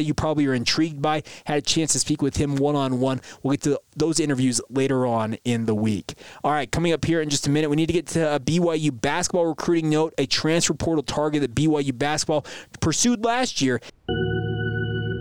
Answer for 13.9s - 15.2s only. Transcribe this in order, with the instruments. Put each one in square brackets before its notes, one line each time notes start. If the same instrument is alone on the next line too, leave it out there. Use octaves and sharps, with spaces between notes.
[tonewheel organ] D2 A2 E3 A#3 F#4 F#6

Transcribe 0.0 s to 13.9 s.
you probably are intrigued by. Had a chance to speak with him one on one. We'll get to those interviews later on in the week. All right, coming up here in just a minute, we need to get to a BYU basketball recruiting note, a transfer portal target that BYU basketball pursued last year.